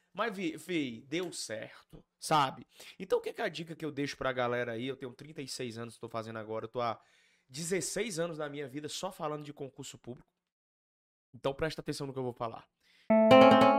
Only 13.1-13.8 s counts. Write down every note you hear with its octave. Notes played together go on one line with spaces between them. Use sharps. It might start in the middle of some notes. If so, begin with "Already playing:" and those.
Already playing: A3
C4
C#4
C4
C#4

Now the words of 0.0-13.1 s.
Mas, vi, deu certo, sabe? Então, o que é a dica que eu deixo pra galera aí? Eu tenho 36 anos, estou fazendo agora, eu tô há 16 anos da minha vida só falando de concurso público. Então, presta atenção no que eu vou falar.